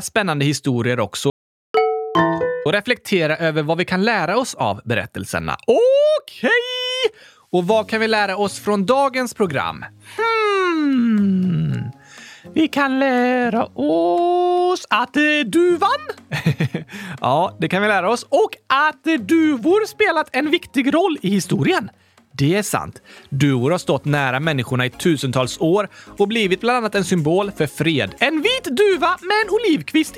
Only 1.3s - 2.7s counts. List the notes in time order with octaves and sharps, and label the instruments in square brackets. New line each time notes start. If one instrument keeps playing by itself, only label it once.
[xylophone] A4 F#5
[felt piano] E3 A#5 A6 [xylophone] C6
[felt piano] B4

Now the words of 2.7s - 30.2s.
och reflektera över vad vi kan lära oss av berättelserna. Okej! Och vad kan vi lära oss från dagens program? Hmm. Vi kan lära oss att eh, duvan... ja, det kan vi lära oss. Och att eh, duvor spelat en viktig roll i historien. Det är sant. Duvor har stått nära människorna i tusentals år och blivit bland annat en symbol för fred. En vit duva med en olivkvist